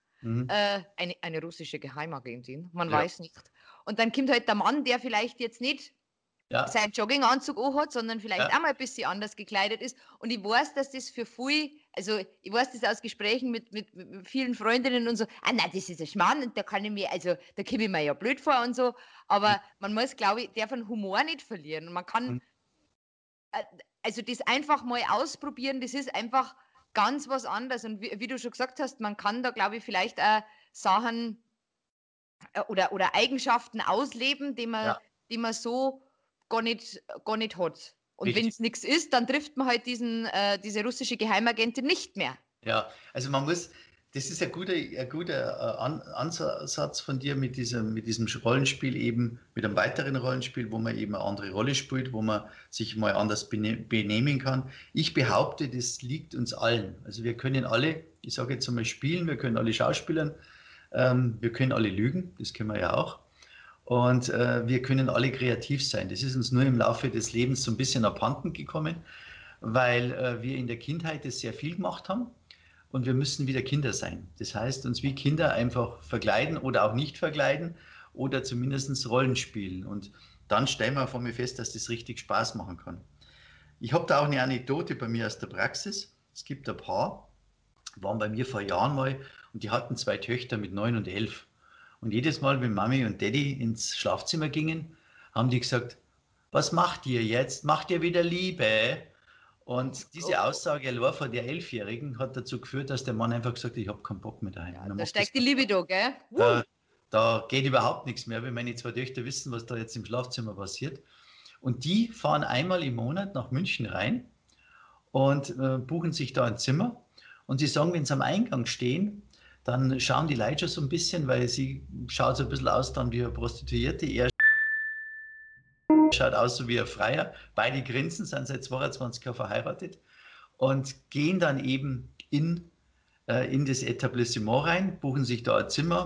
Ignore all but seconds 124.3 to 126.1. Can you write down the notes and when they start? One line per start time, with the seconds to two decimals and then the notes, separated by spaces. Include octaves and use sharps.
124.40 A6
125.90 D#4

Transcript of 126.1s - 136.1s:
schaut aus so wie ein Freier. Beide grinsen, sind seit 22 Jahren verheiratet und gehen dann eben in, äh, in das Etablissement rein, buchen sich da ein Zimmer